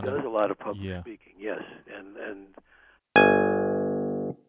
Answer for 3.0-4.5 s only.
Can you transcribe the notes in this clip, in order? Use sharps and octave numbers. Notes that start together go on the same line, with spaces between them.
G1 G#5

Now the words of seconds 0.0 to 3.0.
He does and- a lot of public Yeah. speaking, yes, and and